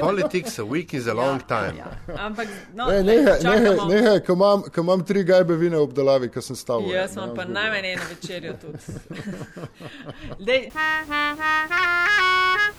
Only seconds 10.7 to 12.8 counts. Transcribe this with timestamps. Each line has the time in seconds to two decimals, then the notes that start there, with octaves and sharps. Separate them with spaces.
10.76 D#4
11.08 D4
11.39 D#4
11.71 F4
11.78 F#4
11.85 F4
12.07 G#4
12.19 F#4
12.56 G#4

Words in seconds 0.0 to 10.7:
politics a week is a long time. Ja, ja. Ampak, no, Ne, lej, nehaj, nehaj, nehaj, ko imam, ko imam tri gajbe vine v obdelavi, ki sem stal. Jaz imam pa najmanj eno večerjo tudi. dej,